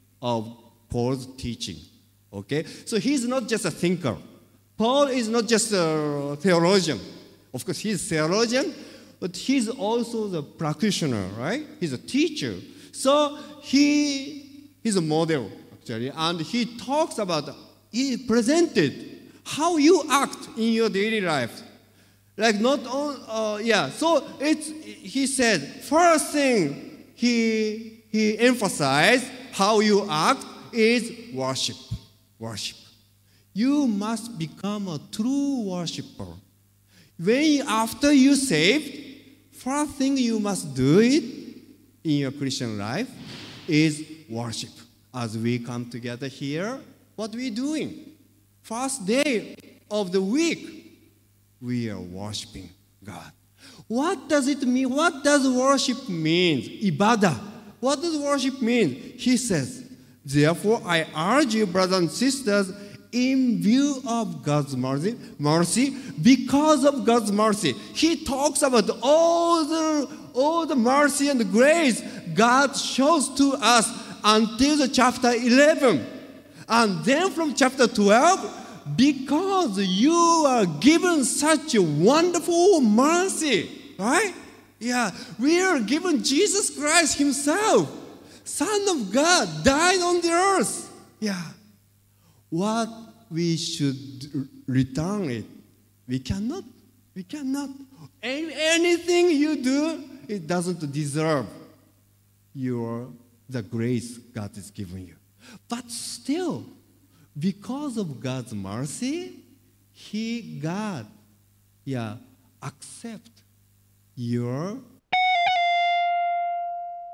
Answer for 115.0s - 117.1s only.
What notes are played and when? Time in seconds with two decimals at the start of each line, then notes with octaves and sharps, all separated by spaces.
115.13 F#5
115.35 F5
115.46 F#5
115.56 F5